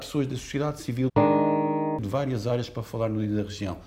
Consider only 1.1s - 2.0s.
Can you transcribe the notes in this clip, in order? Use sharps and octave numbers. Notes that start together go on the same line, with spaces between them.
D#3 G#3 D4